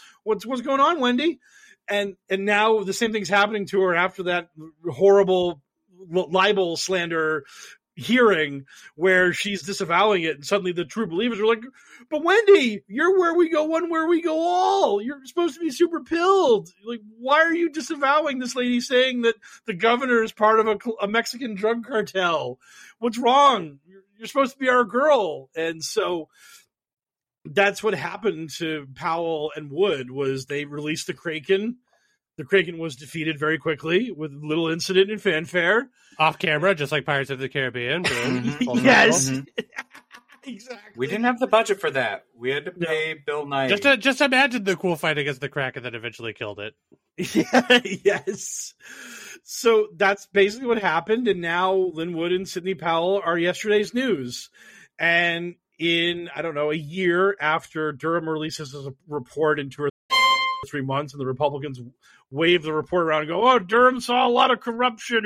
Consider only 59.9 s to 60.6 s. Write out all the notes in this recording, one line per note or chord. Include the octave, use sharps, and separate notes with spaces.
C6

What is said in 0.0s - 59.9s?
What's what's going on, Wendy?" And and now the same thing's happening to her after that horrible libel slander hearing where she's disavowing it and suddenly the true believers are like but wendy you're where we go one where we go all. You're supposed to be super pilled. Like why are you disavowing this lady saying that the governor is part of a, a mexican drug cartel? What's wrong? You're, you're supposed to be our girl. And so that's what happened to powell and wood was they released the kraken the kraken was defeated very quickly with little incident and fanfare Off camera, just like Pirates of the Caribbean. Yes. exactly. we didn't have the budget for that. We had to pay Bill Nye. Just uh, just imagine the cool fight against the Kraken that eventually killed it. Yeah, yes. So that's basically what happened. And now Lin Wood and Sidney Powell are yesterday's news. And in, I don't know, a year after Durham releases his report in two or